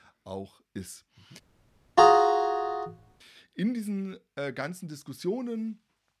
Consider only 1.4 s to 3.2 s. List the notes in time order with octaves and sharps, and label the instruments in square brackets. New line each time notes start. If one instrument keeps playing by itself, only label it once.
[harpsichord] F4 F#4 G#4 A#5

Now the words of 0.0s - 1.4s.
auch ist.